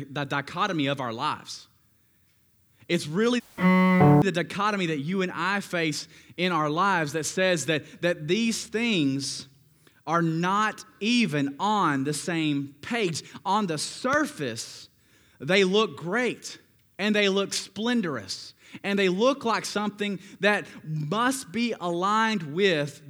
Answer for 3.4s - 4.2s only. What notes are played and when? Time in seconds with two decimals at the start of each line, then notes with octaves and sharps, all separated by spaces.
3.58 F#3
4.00 D3